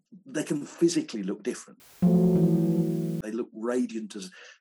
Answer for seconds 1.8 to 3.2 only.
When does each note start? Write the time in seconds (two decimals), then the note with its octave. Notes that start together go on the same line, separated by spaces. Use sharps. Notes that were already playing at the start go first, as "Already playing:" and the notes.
2.02 F3 F#3 A3
2.36 E3